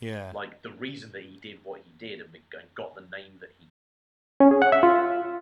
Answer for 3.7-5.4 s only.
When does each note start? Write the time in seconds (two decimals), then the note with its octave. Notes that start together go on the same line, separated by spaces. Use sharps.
4.40 C#4
4.51 G#4
4.62 F#5
4.72 E5
4.83 F4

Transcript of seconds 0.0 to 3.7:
Yeah. Like the reason that he did what he did and got the name that he